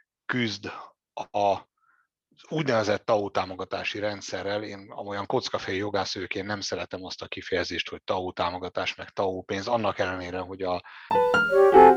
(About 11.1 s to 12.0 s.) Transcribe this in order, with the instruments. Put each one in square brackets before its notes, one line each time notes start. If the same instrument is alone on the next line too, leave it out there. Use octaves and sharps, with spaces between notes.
[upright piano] B4 A5
F6
[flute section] G4 C#5 D5
[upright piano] C4 F#4 G4 [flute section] A4 G#5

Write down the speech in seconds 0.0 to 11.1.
küzd a úgynevezett TAO támogatási rendszerrel, én amolyan kockafej jogászőként nem szeretem azt a kifejezést, hogy TAO támogatás, meg TAO pénz, annak ellenére, hogy a